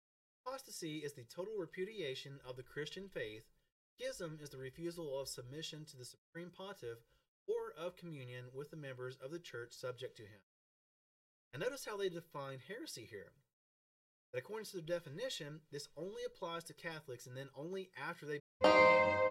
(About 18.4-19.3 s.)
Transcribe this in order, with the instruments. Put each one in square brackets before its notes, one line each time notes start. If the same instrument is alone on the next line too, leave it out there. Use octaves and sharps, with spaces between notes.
[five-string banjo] D#4 G4 [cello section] C5